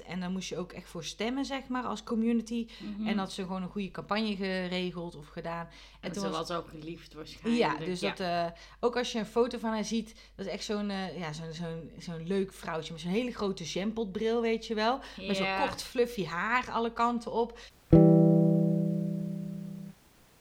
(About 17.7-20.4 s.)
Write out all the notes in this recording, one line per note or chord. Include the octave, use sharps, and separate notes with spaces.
E3 G3